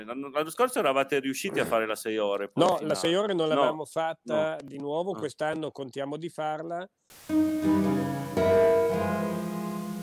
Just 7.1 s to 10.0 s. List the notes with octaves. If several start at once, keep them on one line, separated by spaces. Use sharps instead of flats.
D#4
E3 G3 D#4
C#3 E3
E4 A#4 B4 D#5 E5 F#5
E3 F3 G#3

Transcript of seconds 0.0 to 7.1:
L'anno, l'anno, scorso eravate riusciti a fare la 6 ore. No, la 6 ore non l'avevamo no, fatta no. di nuovo, ah. quest'anno contiamo di farla,